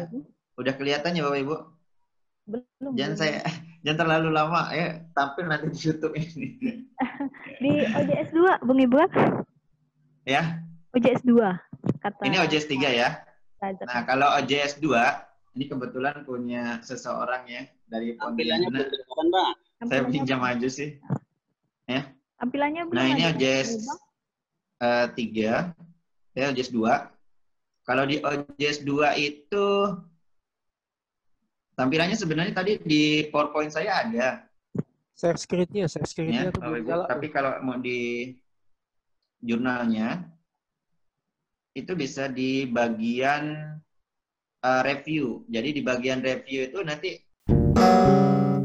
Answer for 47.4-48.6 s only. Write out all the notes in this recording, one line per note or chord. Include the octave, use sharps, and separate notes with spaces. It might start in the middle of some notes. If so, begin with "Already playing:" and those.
F#1 D2 A#2
G2 F#3 A#3
C#3 G3